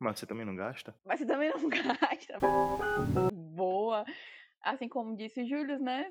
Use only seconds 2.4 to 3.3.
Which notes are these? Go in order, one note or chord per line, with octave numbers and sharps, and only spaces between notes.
E3 C4 G4 D5 G#5 B5
G#4 G5 D#6 F#6
F#2 A#2 D3 F#3
C3 E3 F#3 E6